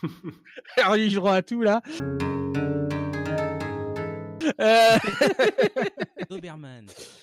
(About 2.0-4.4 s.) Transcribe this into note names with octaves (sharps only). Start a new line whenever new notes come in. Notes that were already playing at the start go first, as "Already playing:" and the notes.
Already playing: F2 C#3
F#2
D3
F#2 G4
G#4
D#3
A4
G#2 G#4
E3 A4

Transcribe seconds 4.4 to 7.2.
Euh... Doberman.